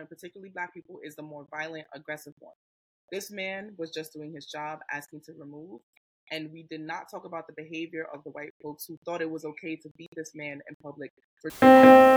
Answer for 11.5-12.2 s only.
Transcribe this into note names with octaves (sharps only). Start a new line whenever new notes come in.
C4
C4